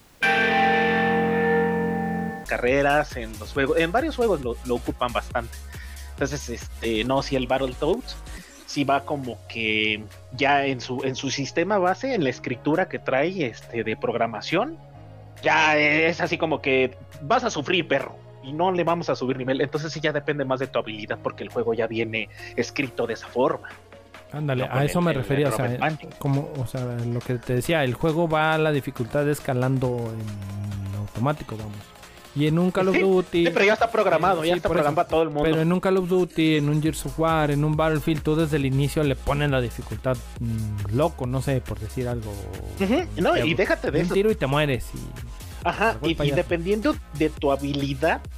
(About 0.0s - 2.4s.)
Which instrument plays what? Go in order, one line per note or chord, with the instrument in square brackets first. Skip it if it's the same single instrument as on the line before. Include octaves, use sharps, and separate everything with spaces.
[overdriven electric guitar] F2 A3 [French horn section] A#4 [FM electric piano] G5